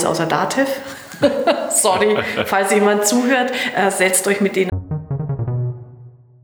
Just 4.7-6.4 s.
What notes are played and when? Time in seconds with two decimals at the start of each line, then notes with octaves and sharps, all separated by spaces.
4.72 F#2
4.91 D#3
5.11 C#3
5.19 D#3
5.29 C#3
5.39 A#2
5.47 B2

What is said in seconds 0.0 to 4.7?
außer Datev. Sorry, falls jemand zuhört, äh, setzt euch mit denen